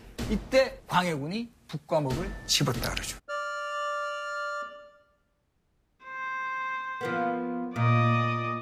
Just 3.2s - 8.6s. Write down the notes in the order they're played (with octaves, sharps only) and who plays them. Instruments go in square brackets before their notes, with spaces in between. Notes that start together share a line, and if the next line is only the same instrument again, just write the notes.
[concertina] D5 F6
[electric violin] C5
[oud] F3 A#3 B3
[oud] A#2 [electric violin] D5 D#5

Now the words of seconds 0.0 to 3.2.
이때 광해군이 북과목을 집었다 그러죠.